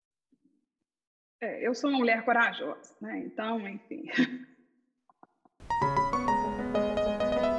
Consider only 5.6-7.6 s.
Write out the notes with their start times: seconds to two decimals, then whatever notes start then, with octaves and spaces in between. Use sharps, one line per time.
5.70 A#5
5.81 C#3 B5
5.97 C#3 B5
6.13 B3 C#6
6.28 G#3 A#5
6.44 G#3
6.59 B3
6.74 G#3 D#5
6.90 G#3
6.97 D#5
7.06 G#3
7.20 B3 D#5
7.32 B3 D#5
7.43 E5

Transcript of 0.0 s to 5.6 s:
É, eu sou uma mulher corajosa, né? Então, enfim.